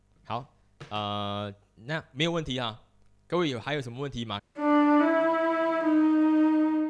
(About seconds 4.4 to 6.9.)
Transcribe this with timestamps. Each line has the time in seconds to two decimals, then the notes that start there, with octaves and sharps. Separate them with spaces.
4.58 D4
5.01 E4
5.86 D#4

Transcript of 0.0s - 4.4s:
好，呃，那没有问题啊。各位有还有什么问题吗？